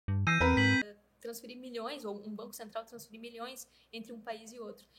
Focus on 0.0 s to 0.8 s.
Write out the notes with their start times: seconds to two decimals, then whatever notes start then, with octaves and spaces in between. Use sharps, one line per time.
0.08 G2
0.27 E3 E6 G6 A#6 C7 D#7
0.41 E2 C4 A#4 B4
0.57 G#2 B6 F#7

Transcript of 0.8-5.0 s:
transferir milhões, ou um banco central transferir milhões entre um país e outro.